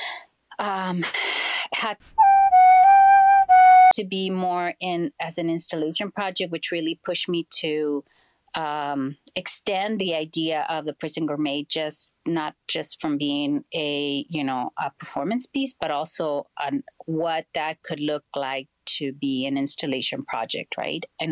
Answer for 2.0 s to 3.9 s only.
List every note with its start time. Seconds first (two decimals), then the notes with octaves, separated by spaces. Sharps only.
2.18 A5
2.23 G5
2.51 F#5
2.83 G5
3.49 F#5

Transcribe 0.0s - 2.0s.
um, had